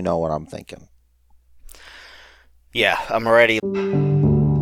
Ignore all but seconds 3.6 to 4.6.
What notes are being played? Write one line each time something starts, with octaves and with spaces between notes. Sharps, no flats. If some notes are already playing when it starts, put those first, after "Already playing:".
G3
D3
D2